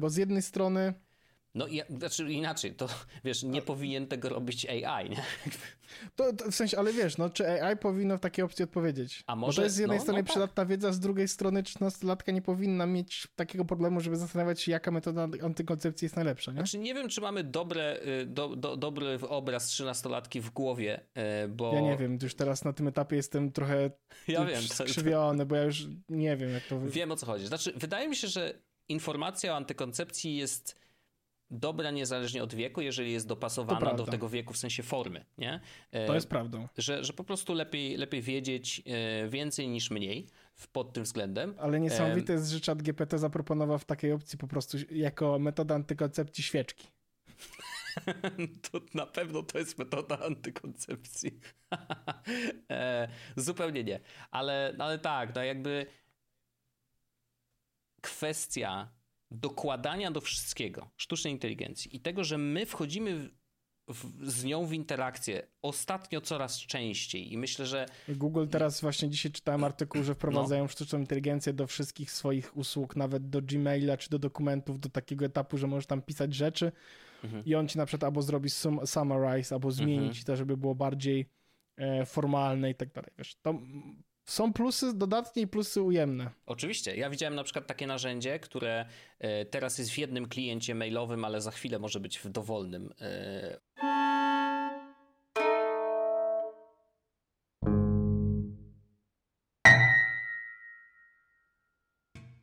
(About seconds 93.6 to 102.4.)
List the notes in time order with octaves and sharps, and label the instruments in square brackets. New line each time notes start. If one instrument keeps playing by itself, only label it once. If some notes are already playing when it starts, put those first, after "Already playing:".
[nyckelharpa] C#4 A5
[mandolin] A3 D#4
[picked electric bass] G1 G#2
[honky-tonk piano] A#6 B6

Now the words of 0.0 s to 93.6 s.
Bo z jednej strony No ja, znaczy inaczej, to wiesz, nie powinien tego robić AI, nie? To, to w sensie, ale wiesz, no, czy AI powinno w takiej opcji odpowiedzieć? A Bo może- to jest z jednej no, strony no tak. przydatna wiedza, z drugiej strony 13-latka nie powinna mieć takiego problemu, żeby zastanawiać się, jaka metoda antykoncepcji jest najlepsza, nie? Znaczy nie wiem, czy mamy dobre, y, do, do, dobry obraz 13-latki w głowie, y, bo... Ja nie wiem, już teraz na tym etapie jestem trochę Ja wiem, to- skrzywiony, bo ja już nie wiem, jak to... Wiem o co chodzi. Znaczy, wydaje mi się, że informacja o antykoncepcji jest dobra niezależnie od wieku, jeżeli jest dopasowana do tego wieku w sensie formy, nie? E, To jest prawdą. Że, że po prostu lepiej, lepiej wiedzieć e, więcej niż mniej pod tym względem. Ale niesamowite jest, że czat GPT zaproponował w takiej opcji po prostu jako metoda antykoncepcji świeczki. To na pewno to jest metoda antykoncepcji. e, zupełnie nie. Ale, ale tak, no jakby kwestia dokładania do wszystkiego sztucznej inteligencji i tego, że my wchodzimy w, w, z nią w interakcję ostatnio coraz częściej i myślę, że Google teraz właśnie dzisiaj czytałem artykuł, że wprowadzają No. sztuczną inteligencję do wszystkich swoich usług, nawet do Gmaila czy do dokumentów, do takiego etapu, że możesz tam pisać rzeczy Mhm. i on ci na przykład albo zrobi sum- summarize, albo zmieni ci to, żeby było bardziej e, formalne i tak dalej. Wiesz, to są plusy dodatnie i plusy ujemne. Oczywiście. Ja widziałem na przykład takie narzędzie, które e, teraz jest w jednym kliencie mailowym, ale za chwilę może być w dowolnym e,